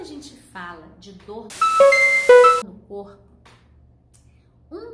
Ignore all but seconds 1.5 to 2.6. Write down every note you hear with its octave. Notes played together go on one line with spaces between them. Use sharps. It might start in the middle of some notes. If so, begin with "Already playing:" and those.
E6
C#5
C7
B4
E6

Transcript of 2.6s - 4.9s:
no corpo, um